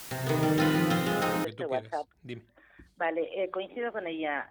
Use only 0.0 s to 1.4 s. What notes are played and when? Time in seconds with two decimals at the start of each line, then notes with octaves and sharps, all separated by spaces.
0.11 C3
0.26 D#3 B3
0.43 G3
0.58 C4 F4 B4
0.74 F3
0.90 C4 F4 C5
1.06 G#3
1.22 C4 D#4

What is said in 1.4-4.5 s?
que este tú quieras. WhatsApp. Dime. Vale, eh, coincido con ella.